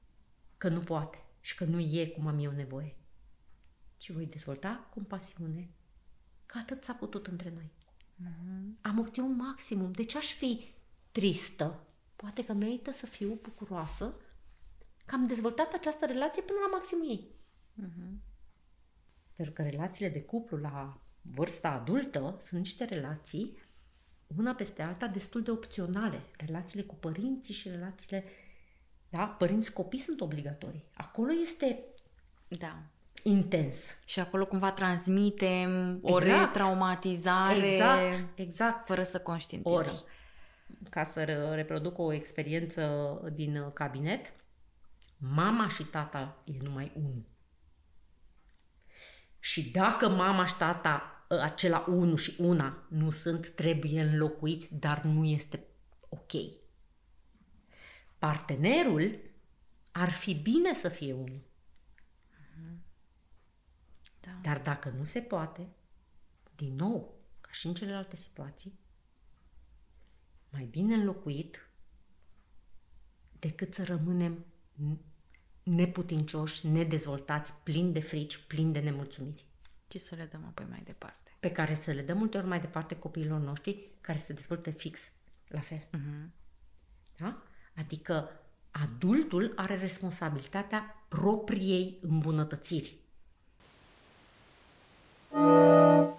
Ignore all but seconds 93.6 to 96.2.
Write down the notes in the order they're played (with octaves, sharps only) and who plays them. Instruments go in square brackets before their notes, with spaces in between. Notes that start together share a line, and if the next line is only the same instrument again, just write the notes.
[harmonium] E3 D4 D#5